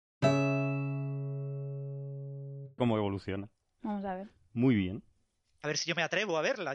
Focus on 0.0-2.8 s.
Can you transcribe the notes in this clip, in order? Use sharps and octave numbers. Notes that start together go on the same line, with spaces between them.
C#3 E5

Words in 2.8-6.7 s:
cómo evoluciona. Vamos a ver. Muy bien. A ver si yo me atrevo a verla.